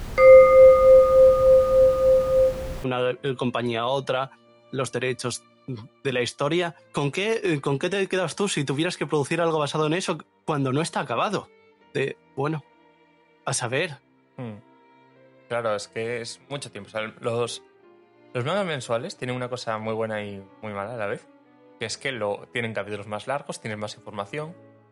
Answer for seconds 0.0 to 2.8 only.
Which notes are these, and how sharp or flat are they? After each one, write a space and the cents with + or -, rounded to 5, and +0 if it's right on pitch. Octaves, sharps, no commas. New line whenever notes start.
C5 +0 D#6 -25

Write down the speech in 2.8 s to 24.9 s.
una eh, compañía a otra, los derechos de la historia, ¿con qué, eh, ¿con qué te quedas tú si tuvieras que producir algo basado en eso cuando no está acabado? De, bueno, a saber. Hmm. Claro, es que es mucho tiempo. Los, los mangas mensuales tienen una cosa muy buena y muy mala a la vez, que es que lo, tienen capítulos más largos, tienen más información,